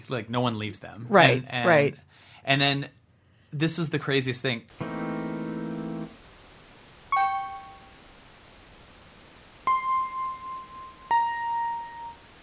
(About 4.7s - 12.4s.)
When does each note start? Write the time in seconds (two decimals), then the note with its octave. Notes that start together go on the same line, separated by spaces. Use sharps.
4.81 E3 A3 A#3 C4 D#4
7.12 G5 C#6
9.67 C6
11.11 A#5